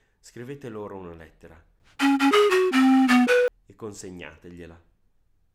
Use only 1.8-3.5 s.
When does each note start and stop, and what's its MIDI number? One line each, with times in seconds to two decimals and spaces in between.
2.00 2.15 61
2.20 2.31 61
2.32 2.49 68
2.51 2.69 66
2.72 3.05 60
3.08 3.24 59
3.28 3.45 71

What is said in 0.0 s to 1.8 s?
scrivete loro una lettera